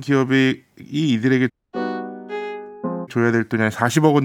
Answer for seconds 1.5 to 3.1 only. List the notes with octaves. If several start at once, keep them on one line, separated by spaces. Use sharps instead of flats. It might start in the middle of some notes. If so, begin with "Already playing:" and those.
G3 B3 D#4 F#4
G#4
F3 G#3 C4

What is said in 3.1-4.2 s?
줘야 될 돈이 한 40억 원